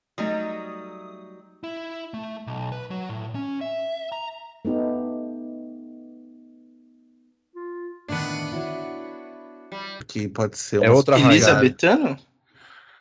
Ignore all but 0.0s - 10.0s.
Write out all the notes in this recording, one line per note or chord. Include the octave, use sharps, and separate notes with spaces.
F#3 G3 A3 D#4 D#6
E4
A3
B1
B4
F#3
A2
C#4
E5
A#5
A3 B3 D#4 G4
F4
A2 D3 D#3 B3 D4
E4 F#4 C#5
G3